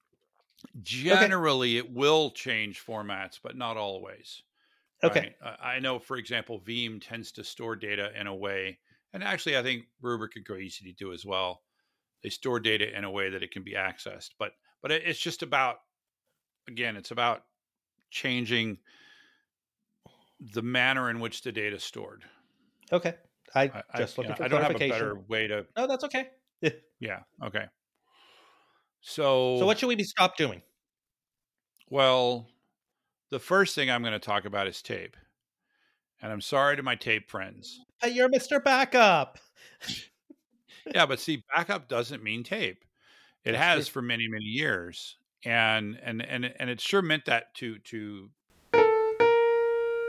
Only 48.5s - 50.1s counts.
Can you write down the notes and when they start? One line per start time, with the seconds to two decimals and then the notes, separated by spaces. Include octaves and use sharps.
48.74 A#4
48.78 A4
49.20 A#4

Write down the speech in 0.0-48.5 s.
Generally, it will change formats, but not always. Okay. right? I know, for example, Veeam tends to store data in a way, and actually, I think Rubrik and Cohesity do as well. They store data in a way that it can be accessed, but but it's just about, again, it's about changing the manner in which the data is stored. Okay. I, I, I- just you looking know, for I don't have a better way to. No, that's okay. Yeah. Okay. So So what should we be stop doing? Well, the first thing I'm going to talk about is tape. And I'm sorry to my tape friends. But you're Mr. Backup. Yeah, but see, backup doesn't mean tape. It has for many, many years. And and and and it sure meant that to to